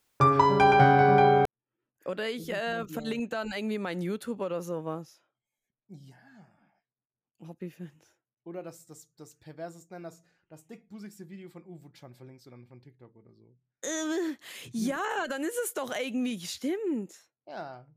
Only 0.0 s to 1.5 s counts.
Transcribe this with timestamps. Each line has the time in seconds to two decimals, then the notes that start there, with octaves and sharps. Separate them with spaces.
0.20 C#3 D6
0.39 B5
0.50 G3
0.60 G5
0.72 G5
0.79 C#3 F#5
0.99 F#5
1.08 G3
1.18 G5